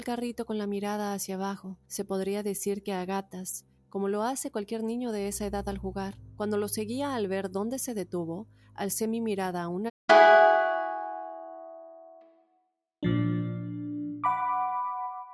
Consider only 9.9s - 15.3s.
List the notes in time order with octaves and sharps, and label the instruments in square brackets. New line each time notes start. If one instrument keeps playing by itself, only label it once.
[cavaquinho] E4 F#4 G#4
[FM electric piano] A#2 F3 D4
F#5 B5 D6